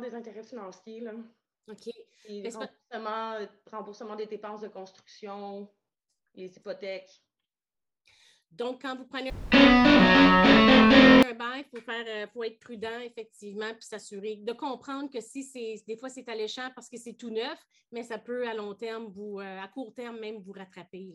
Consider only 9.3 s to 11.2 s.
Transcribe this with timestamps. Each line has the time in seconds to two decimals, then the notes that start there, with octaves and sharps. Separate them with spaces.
9.53 B3 C#4
9.85 D4
9.99 F#3
10.15 C#4
10.44 A3 C#4
10.68 C4
10.90 C4 C#4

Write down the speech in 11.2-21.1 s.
un bail, il faut, euh, faut être prudent, effectivement, puis s'assurer de comprendre que si c'est des fois c'est alléchant parce que c'est tout neuf, mais ça peut à long terme, vous, euh, à court terme même, vous rattraper.